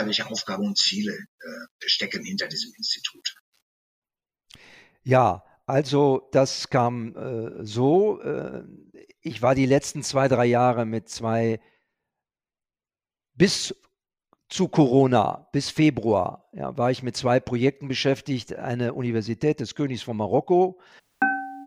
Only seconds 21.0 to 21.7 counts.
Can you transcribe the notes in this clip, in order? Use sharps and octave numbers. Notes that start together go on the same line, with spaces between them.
C#4